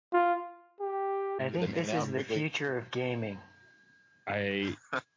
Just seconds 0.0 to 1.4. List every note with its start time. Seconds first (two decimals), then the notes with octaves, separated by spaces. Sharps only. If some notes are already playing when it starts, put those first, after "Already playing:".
0.13 F4
0.81 G4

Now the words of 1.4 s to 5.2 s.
I think this make it is out the quickly. future of gaming. I,